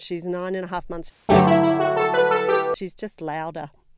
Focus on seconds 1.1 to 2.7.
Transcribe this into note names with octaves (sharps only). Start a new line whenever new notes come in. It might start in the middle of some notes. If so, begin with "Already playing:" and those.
G2 D3 F#3 A3 G4
E4
E4
F#4
A4
B4
A4
G4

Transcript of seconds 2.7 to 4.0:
She's just louder.